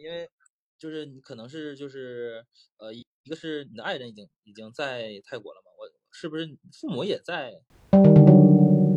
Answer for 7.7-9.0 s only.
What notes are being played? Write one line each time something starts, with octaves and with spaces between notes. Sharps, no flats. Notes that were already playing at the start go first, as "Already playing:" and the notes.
G3
D#3
D3
F#3